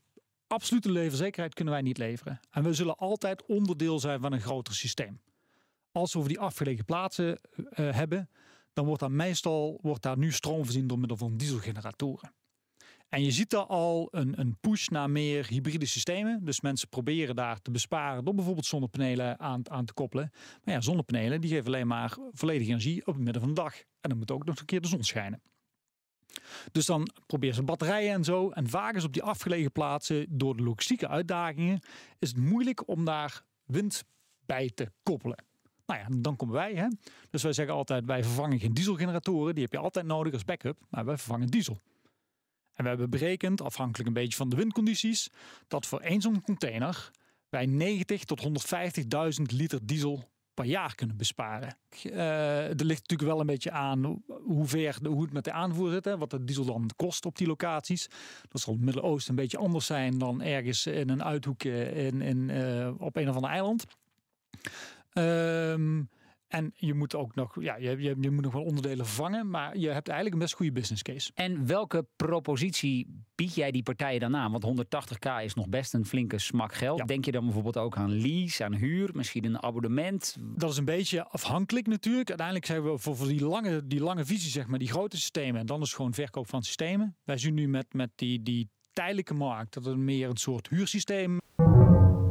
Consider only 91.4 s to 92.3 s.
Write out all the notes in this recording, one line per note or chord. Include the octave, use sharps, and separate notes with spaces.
E3
G#2
B2
F3
F#2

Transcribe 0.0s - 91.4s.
absolute leverzekerheid kunnen wij niet leveren. En we zullen altijd onderdeel zijn van een groter systeem. Als we over die afgelegen plaatsen uh, hebben, dan wordt daar meestal wordt daar nu stroom voorzien door middel van dieselgeneratoren. En je ziet daar al een, een push naar meer hybride systemen. Dus mensen proberen daar te besparen door bijvoorbeeld zonnepanelen aan, aan te koppelen. Maar ja, zonnepanelen die geven alleen maar volledige energie op het midden van de dag. En dan moet ook nog een keer de zon schijnen. Dus dan probeer ze batterijen en zo. En vaak is op die afgelegen plaatsen, door de logistieke uitdagingen, is het moeilijk om daar wind bij te koppelen. Nou ja, dan komen wij. Hè? Dus wij zeggen altijd, wij vervangen geen dieselgeneratoren. Die heb je altijd nodig als backup. Maar wij vervangen diesel. En we hebben berekend, afhankelijk een beetje van de windcondities, dat voor één zo'n container wij 90 tot 150.000 liter diesel per jaar kunnen besparen. Uh, er ligt natuurlijk wel een beetje aan hoe ver hoe het met de aanvoer zit. Hè, wat de diesel dan kost op die locaties. Dat zal het Midden-Oosten een beetje anders zijn dan ergens in een uithoekje in, in, uh, op een of ander eiland. Um, en je moet ook nog, ja, je, je, je, moet nog wel onderdelen vervangen, maar je hebt eigenlijk een best goede business case. En welke propositie bied jij die partijen dan aan? Want 180k is nog best een flinke smak geld. Denk je dan bijvoorbeeld ook aan lease, aan huur, misschien een abonnement? Dat is een beetje afhankelijk natuurlijk. Uiteindelijk zijn we voor, voor die, lange, die lange visie, zeg maar, die grote systemen. En dan is gewoon verkoop van systemen. Wij zien nu met, met die, die tijdelijke markt dat het meer een soort huursysteem